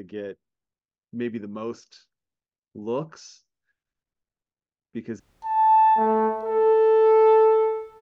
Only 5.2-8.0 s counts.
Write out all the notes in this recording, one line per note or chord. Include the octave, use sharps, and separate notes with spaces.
A5
A3
A4